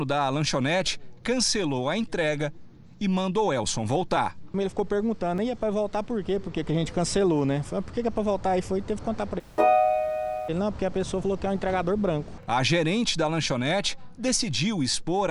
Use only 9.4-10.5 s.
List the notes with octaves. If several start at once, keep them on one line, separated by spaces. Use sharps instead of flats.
D#5 F#5 D#6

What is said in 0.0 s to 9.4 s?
da lanchonete cancelou a entrega e mandou Elson voltar. Ele ficou perguntando, e é para voltar por quê? Porque que a gente cancelou, né? Falei, por que é para voltar? E foi, teve que contar para